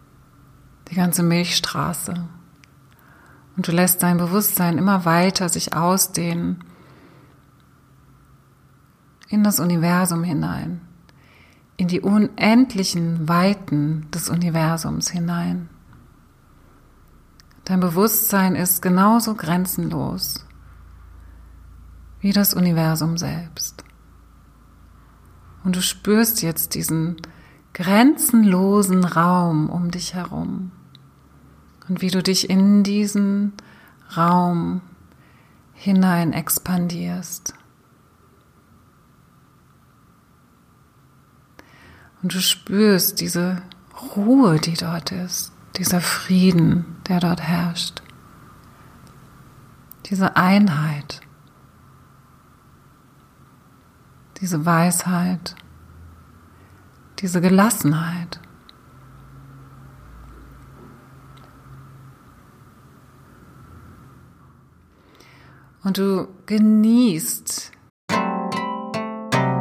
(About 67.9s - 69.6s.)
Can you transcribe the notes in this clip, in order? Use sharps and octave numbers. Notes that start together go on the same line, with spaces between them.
F#3 G3 A3 C4 C5
C4 B5
A3
C3 F#3 G3 G4 D#5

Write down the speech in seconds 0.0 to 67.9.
die ganze Milchstraße. Und du lässt dein Bewusstsein immer weiter sich ausdehnen in das Universum hinein, in die unendlichen Weiten des Universums hinein. Dein Bewusstsein ist genauso grenzenlos wie das Universum selbst. Und du spürst jetzt diesen grenzenlosen Raum um dich herum und wie du dich in diesen Raum hinein expandierst. Und du spürst diese Ruhe, die dort ist, dieser Frieden, der dort herrscht, diese Einheit, diese Weisheit, diese Gelassenheit. Und du genießt